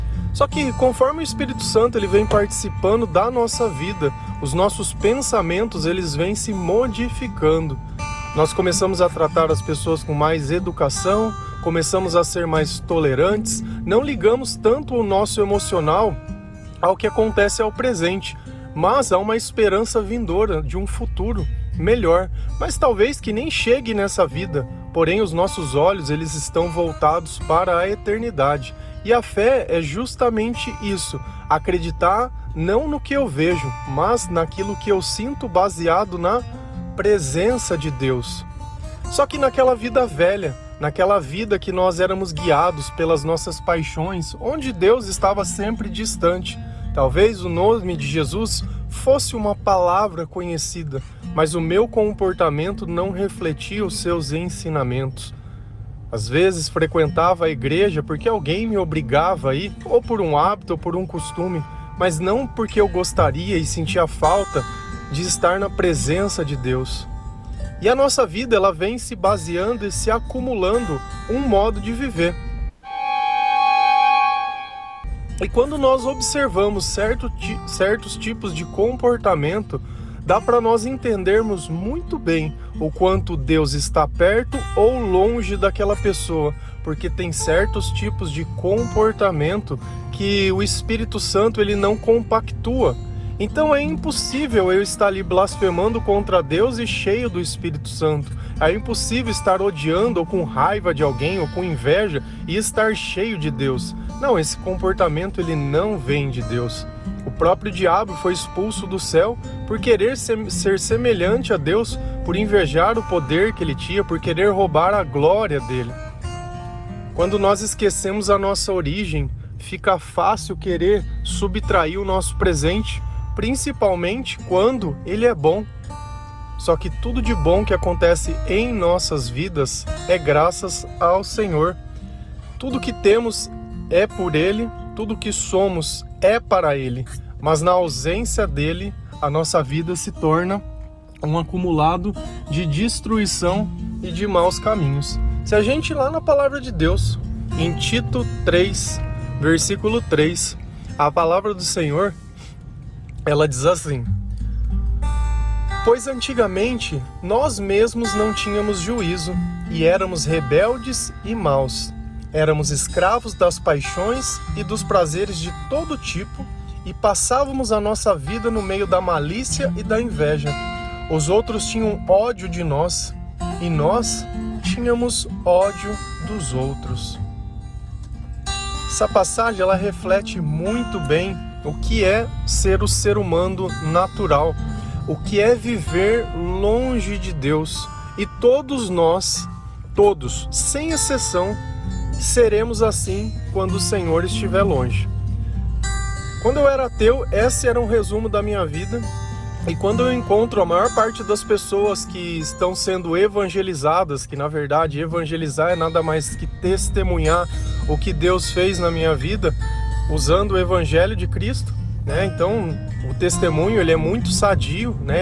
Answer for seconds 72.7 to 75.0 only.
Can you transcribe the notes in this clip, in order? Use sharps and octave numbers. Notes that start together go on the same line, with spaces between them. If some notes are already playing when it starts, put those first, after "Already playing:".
G5 G#5 C#6